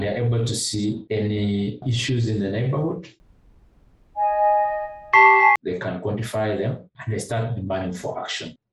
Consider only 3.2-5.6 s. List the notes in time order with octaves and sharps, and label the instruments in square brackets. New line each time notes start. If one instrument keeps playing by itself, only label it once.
[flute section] D#5 G#5
[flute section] G4 [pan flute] A5 [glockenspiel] C#6 B6 C7
[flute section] G#5 [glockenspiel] B6